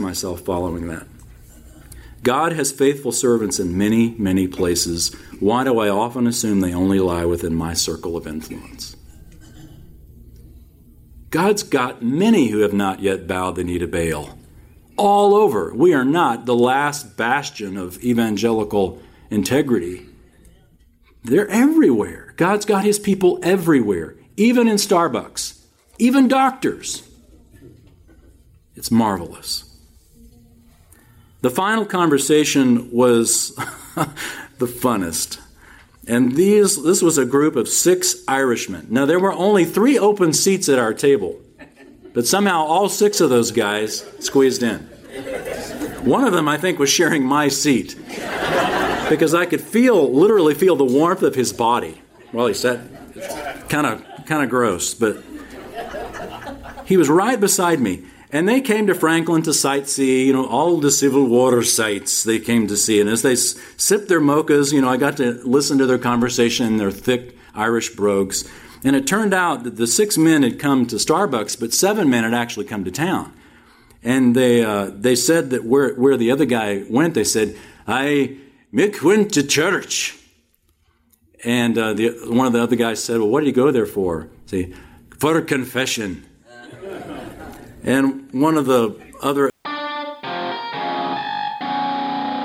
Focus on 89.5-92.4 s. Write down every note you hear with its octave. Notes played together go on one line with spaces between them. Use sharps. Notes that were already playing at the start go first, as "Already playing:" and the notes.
D4 D5
C3 F3
A#4
F2 C#3
G#5 A5
B3 C#4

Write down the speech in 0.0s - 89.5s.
myself following that God has faithful servants in many, many places. Why do I often assume they only lie within my circle of influence? God's got many who have not yet bowed the knee to Baal. All over. We are not the last bastion of evangelical integrity. They're everywhere. God's got his people everywhere, even in Starbucks, even doctors. It's marvelous. The final conversation was the funnest. And these, this was a group of six Irishmen. Now, there were only three open seats at our table, but somehow all six of those guys squeezed in. One of them, I think, was sharing my seat because I could feel, literally feel the warmth of his body while he sat. Kind of, kind of gross, but he was right beside me. And they came to Franklin to sightsee, you know, all the Civil War sites they came to see. And as they sipped their mochas, you know, I got to listen to their conversation in their thick Irish brogues. And it turned out that the six men had come to Starbucks, but seven men had actually come to town. And they, uh, they said that where, where the other guy went, they said, I Mick went to church. And uh, the, one of the other guys said, Well, what did you go there for? Say, for confession. And one of the other